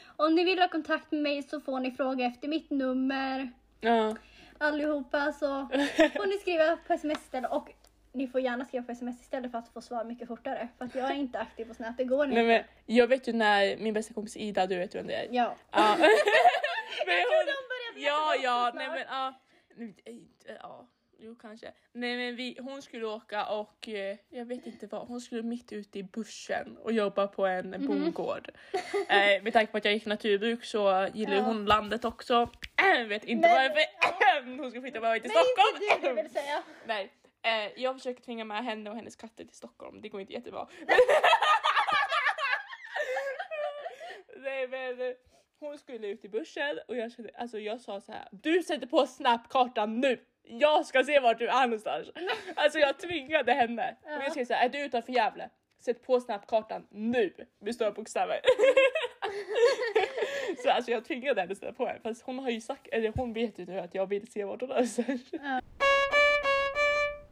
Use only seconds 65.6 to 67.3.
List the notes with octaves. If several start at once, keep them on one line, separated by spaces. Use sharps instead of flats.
C#5
D5
C#5
D5